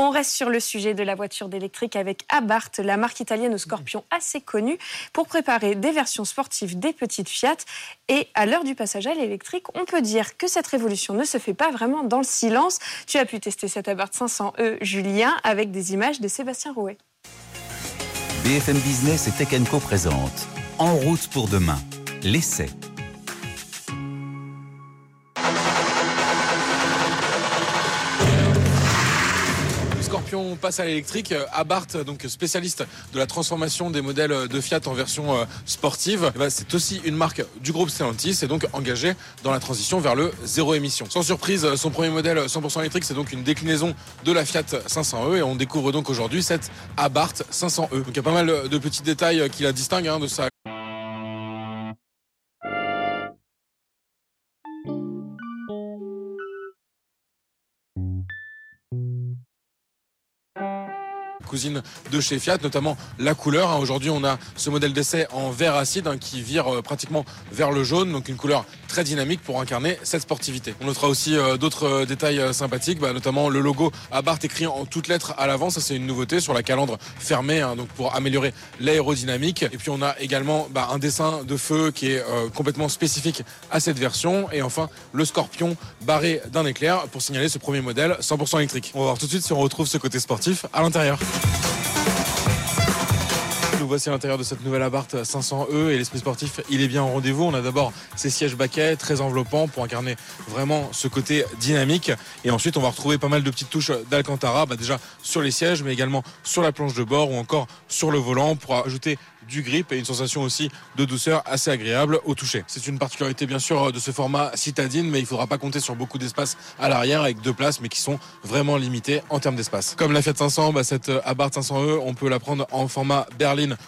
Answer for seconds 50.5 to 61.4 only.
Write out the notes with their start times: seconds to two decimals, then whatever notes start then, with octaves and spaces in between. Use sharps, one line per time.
50.66 A2 E4
52.64 G1 G#2 D5 F5
54.65 D#4 A5
54.85 C#3 G#3 D4 F4
55.39 A#3 D6 F#6
55.69 G#3 D#5
55.99 G4
56.39 E6 F#6
57.96 F#2
58.30 A6
58.92 B2
60.56 G3
60.90 G4